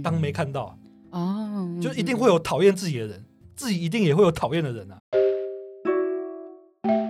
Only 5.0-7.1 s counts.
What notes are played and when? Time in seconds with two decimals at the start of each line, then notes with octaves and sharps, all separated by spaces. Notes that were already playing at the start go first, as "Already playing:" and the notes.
5.13 G4 C5 D#5
5.85 E4 F#4 D5
6.84 A3 G4 E5